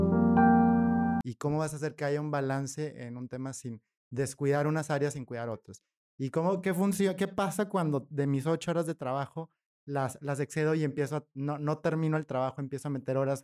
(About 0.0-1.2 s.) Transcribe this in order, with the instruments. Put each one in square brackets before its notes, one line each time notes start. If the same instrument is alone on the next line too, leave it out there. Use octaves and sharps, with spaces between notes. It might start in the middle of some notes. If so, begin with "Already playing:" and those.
Already playing: [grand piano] F2 G3
A#3
A#3 G5